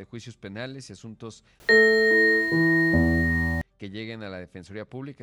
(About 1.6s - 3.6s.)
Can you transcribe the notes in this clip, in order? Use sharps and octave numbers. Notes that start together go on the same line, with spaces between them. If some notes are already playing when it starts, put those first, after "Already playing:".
A3 A#6
E4
E3
E2